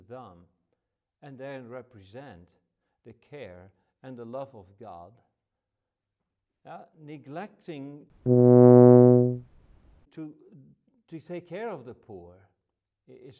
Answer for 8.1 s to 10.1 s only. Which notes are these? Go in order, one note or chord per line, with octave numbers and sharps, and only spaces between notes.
B2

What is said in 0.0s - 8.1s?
them and then represent the care and the love of God. Uh, neglecting